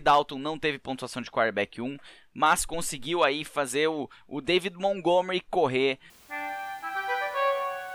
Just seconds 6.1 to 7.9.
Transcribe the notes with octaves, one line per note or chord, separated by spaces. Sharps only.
D4 G5
E4 G5
G4
B4
D5
C#5 F#5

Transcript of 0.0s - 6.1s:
Dalton não teve pontuação de quarterback 1, mas conseguiu aí fazer o, o David Montgomery correr,